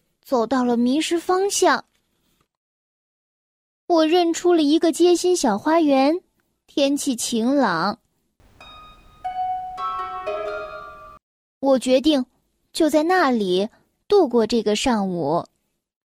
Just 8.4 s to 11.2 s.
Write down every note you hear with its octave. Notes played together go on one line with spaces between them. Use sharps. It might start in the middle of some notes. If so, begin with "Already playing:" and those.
D#6
F#5
G4 C#6 E6
F#4
E4 F4 G#4 D#5
D6 D#6 F6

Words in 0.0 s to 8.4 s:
走到了迷失方向。我认出了一个街心小花园，天气晴朗，